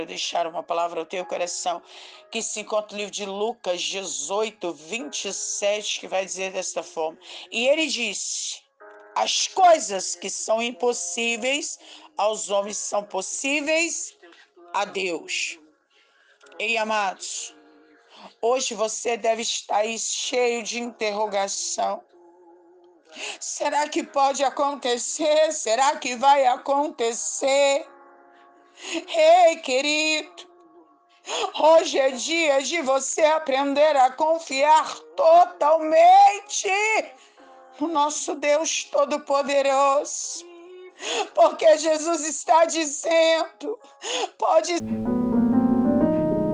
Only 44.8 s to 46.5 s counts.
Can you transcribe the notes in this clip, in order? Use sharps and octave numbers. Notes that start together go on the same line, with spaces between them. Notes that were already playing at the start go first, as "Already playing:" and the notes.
Already playing: A2
A2
F#3 B3
F#3
A#3
A2 B3
F#3 C4
F#3
A2 D4
F3 D#4
D3
G#3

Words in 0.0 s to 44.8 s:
deixar uma palavra ao teu coração que se encontra no livro de Lucas 18, 27, que vai dizer desta forma. E ele disse: As coisas que são impossíveis aos homens são possíveis a Deus. Ei, amados, hoje você deve estar aí cheio de interrogação Será que pode acontecer? Será que vai acontecer? Ei, querido, hoje é dia de você aprender a confiar totalmente no nosso Deus Todo-Poderoso. Porque Jesus está dizendo: pode